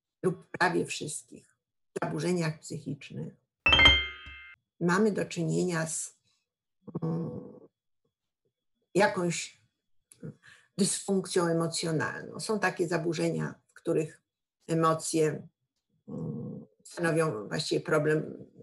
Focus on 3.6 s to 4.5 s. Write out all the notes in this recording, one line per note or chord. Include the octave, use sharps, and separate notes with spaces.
E7
G7
C7
G7